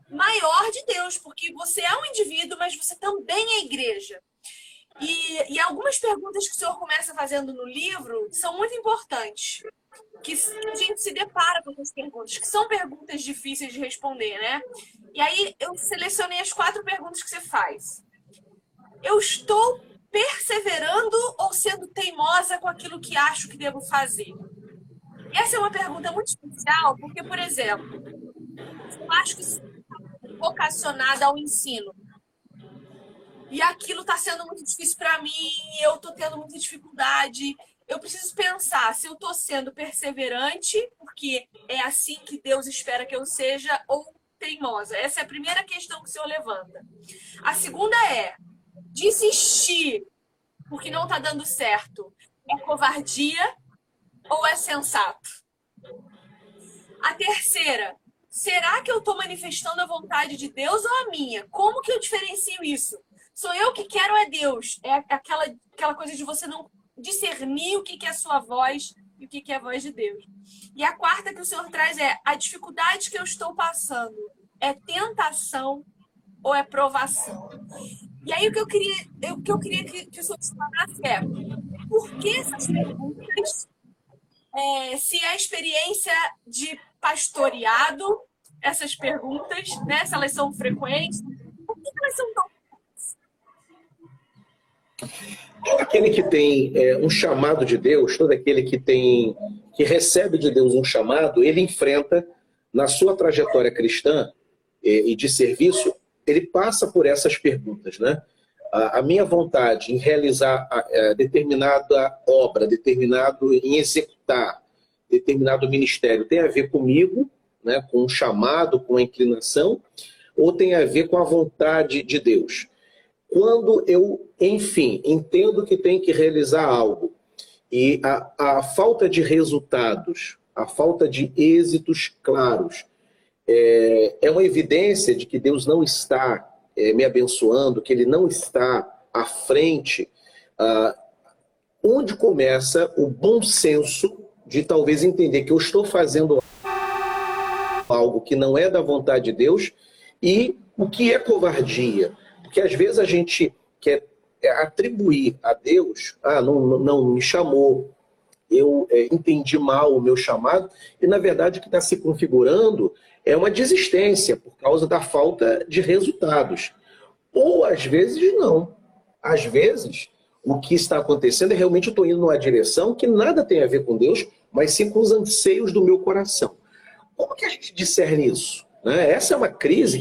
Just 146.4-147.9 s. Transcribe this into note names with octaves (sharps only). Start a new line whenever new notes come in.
F#4 G4 G5 A5 D#6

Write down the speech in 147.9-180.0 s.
algo que não é da vontade de Deus e o que é covardia? Porque às vezes a gente quer atribuir a Deus, ah, não, não me chamou, eu é, entendi mal o meu chamado, e na verdade o que está se configurando é uma desistência por causa da falta de resultados. Ou às vezes não. Às vezes o que está acontecendo é realmente eu estou indo numa direção que nada tem a ver com Deus, mas sim com os anseios do meu coração. Como que a gente discerne isso? Né? Essa é uma crise